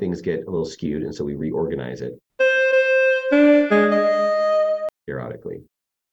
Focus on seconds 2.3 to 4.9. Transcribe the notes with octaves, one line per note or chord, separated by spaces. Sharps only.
C5
C5
D4
G#3
D#5